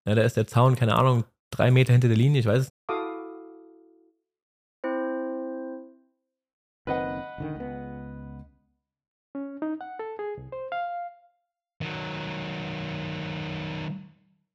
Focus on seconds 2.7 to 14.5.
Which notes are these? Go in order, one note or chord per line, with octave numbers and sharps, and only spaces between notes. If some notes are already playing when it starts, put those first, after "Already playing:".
E4 F#4 A4 F5 D6 D#6
C4 E4 C5
F#1 D#3 C4 B4 D#5 F#5
E1 D3 D#3
C#2 B3
C#4
D#4
F#5
A4
G#4
C2
C5
F5
D#3 F#3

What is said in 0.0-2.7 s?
Ja, da ist der Zaun, keine Ahnung, drei Meter hinter der Linie, ich weiß es